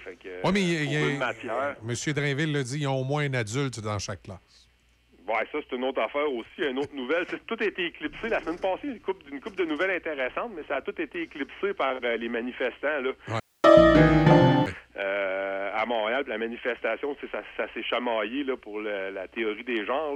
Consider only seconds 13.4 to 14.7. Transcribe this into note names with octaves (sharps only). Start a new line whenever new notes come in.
E4 D5 D#5
A#1
D#3 E3
D#3 F3 D4
C3